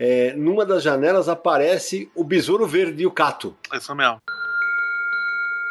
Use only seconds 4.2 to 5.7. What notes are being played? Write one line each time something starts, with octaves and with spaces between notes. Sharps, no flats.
F6
F6
C#7
F6
F6
F6
C#7
F6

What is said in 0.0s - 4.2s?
é, numa das janelas aparece o Besouro Verde e o Cato. Isso mesmo.